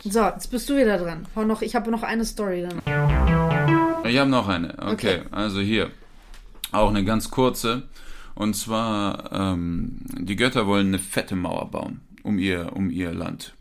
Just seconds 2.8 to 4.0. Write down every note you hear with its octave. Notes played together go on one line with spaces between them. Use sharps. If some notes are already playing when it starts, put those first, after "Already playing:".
D3
C2
E3
D3
E4